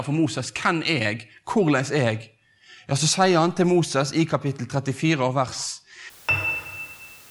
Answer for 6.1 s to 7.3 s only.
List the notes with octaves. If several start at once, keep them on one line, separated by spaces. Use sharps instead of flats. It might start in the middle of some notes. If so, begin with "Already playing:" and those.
E7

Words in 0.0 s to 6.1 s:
for Moses hvem er jeg, hvordan er jeg, ja, så sier han til Moses i kapittel 34 og vers